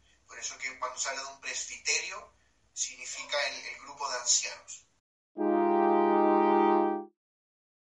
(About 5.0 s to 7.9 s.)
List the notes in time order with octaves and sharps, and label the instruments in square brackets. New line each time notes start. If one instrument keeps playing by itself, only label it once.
[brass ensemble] G#3 D#4 F4 G4